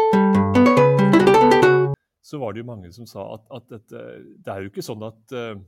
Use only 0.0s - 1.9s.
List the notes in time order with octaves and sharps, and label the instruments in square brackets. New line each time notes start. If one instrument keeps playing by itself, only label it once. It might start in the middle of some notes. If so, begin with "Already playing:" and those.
Already playing: [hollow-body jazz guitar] A4
G3
G2
B3
C#5
C#3 B4
G3
E4
C#2 F#4
G4
A4
B3
G4
C#3 F#4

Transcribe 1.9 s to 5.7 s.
så, var det jo mange som sa at, at dette, det er jo ikke sånn at